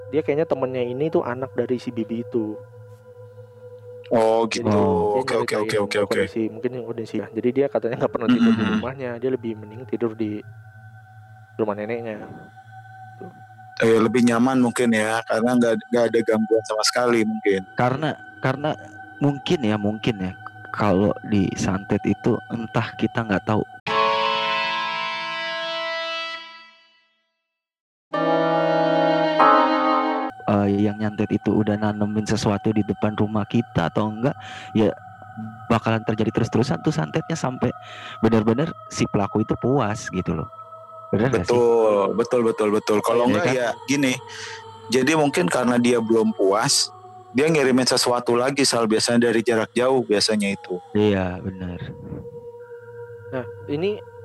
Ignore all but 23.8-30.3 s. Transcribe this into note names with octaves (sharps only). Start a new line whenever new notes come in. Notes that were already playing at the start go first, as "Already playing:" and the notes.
A3 E4 A4 C#5 G#5 A#5 C6
E3 C#4 D#4 D5
C4 C#4 A4 F#5 A#5 C6 D#6